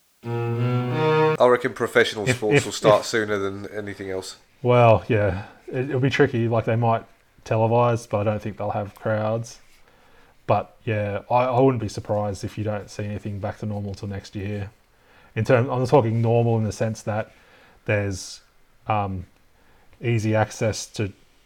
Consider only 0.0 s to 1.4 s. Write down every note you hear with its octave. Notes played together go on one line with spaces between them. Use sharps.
A#2
B2
D#3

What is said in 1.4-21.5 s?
I reckon professional If- sports if- will start if- sooner than anything else. Well, yeah, it, it'll be tricky. Like they might televise, but I don't think they'll have crowds. But yeah, I, I wouldn't be surprised if you don't see anything back to normal till next year. In terms, I'm talking normal in the sense that there's um, easy access to